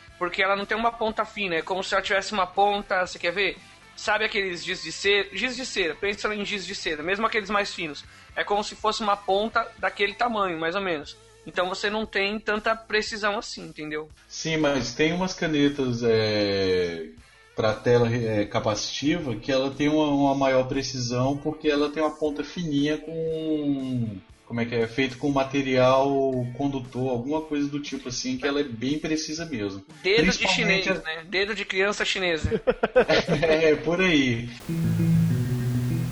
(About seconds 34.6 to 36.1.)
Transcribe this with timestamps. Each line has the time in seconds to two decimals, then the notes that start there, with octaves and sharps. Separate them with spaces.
34.69 E3
34.84 A2
34.99 E3
35.14 A2
35.30 B2
35.45 B2
35.60 B2
35.75 B2
35.90 E3